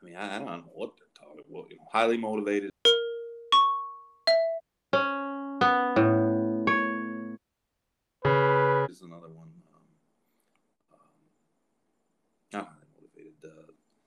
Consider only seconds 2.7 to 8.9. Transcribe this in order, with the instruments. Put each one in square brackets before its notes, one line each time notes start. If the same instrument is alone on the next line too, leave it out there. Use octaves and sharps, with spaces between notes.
[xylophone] A#4
C#6
E5
[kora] C#4
B3
A2
C#5
[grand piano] C#3 [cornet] B4